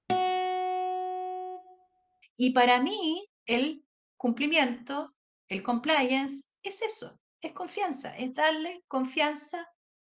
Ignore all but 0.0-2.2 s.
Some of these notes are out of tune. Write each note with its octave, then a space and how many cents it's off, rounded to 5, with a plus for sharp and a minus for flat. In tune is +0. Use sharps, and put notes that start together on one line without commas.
F#4 -5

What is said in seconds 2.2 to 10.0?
Y para mí, el cumplimiento, el compliance, es eso, es confianza, es darle confianza